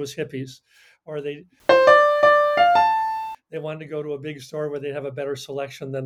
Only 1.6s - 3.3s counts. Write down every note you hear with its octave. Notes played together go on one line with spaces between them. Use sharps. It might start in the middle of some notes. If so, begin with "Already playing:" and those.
C5
D5
D5
F5
A5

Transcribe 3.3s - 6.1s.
they wanted to go to a big store where they'd have a better selection than